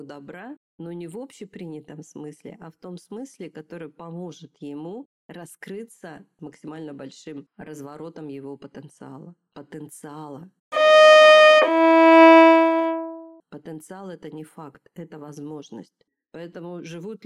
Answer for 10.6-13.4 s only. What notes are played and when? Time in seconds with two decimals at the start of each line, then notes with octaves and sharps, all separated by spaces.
10.77 D#5
11.68 E4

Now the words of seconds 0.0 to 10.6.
добра, но не в общепринятом смысле, а в том смысле, который поможет ему раскрыться максимально большим разворотом его потенциала. Потенциала.